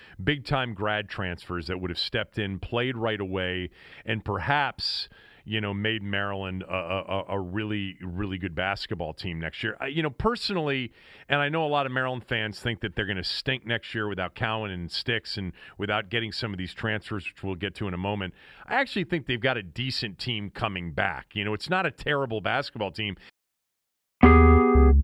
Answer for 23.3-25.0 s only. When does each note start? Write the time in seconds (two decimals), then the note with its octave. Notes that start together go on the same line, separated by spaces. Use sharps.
24.23 D#2 B3 G4 G#4
24.75 C#2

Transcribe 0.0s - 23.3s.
big time grad transfers that would have stepped in, played right away, and perhaps you know, made Maryland a, a, a really, really good basketball team next year. I, you know, personally, and I know a lot of Maryland fans think that they're going to stink next year without Cowan and Stix and without getting some of these transfers, which we'll get to in a moment. I actually think they've got a decent team coming back. You know, it's not a terrible basketball team.